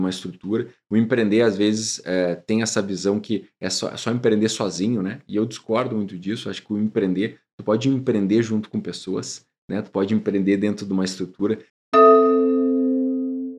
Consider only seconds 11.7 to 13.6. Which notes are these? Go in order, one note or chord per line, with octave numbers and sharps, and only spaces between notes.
C4 A4 E5 D#6